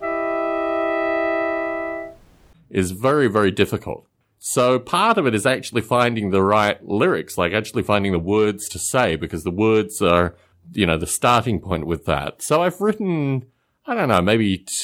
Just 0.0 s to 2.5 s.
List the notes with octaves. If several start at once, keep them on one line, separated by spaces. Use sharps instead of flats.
E4 G4 D#5 E5